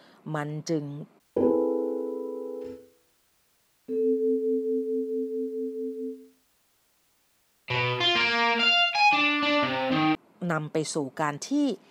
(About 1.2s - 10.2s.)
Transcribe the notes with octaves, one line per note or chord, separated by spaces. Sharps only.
C4 E4 G#4 A4 B4
C4 A4
B2
F4
A#3
F5
G#5
D4
D4
C3
D#3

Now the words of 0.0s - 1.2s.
มันจึง